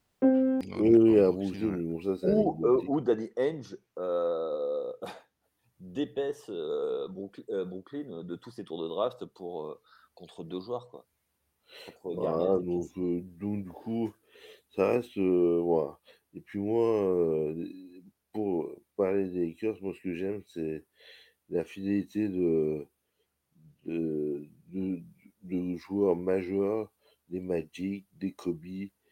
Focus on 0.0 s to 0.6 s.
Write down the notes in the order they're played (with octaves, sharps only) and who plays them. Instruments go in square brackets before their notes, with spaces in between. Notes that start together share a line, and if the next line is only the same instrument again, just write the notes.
[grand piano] C4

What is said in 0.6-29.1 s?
oui, à Brooklyn, bon, ça, euh, anecdotique. où Danny Ainge euh, dépaisse euh, Brook- euh, Brooklyn de tous ses tours de draft pour, euh, contre deux joueurs. Quoi. Voilà, et donc, euh, du coup, ça reste. euh, voilà. Et puis moi, euh, pour parler des Lakers, moi ce que j'aime, c'est la fidélité de, de, de, de joueurs majeurs, des Magic, des Kobe,